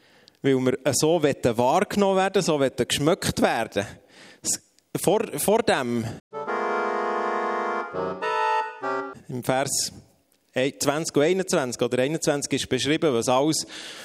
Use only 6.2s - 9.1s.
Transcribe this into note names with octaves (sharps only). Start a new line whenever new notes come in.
C#3 G3 A4
G#3 A3 B3 F4 G#4 A#4
F#2 C3 D#3 F#3
A4 B4 D#5 A5 A#5
C3 C#4 G4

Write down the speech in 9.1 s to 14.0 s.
im Vers 20 und 21 oder 21 ist beschrieben, was alles